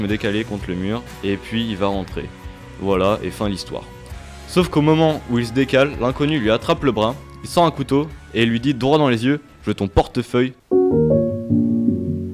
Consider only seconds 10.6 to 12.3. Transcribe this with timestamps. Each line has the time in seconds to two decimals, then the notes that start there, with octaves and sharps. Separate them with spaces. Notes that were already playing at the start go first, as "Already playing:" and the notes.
10.71 C#3 F#4
10.91 D#2 A#4
11.10 A#2 C#5
11.30 A#2
11.49 A#1
11.69 A#2
11.87 F#2
12.06 F#1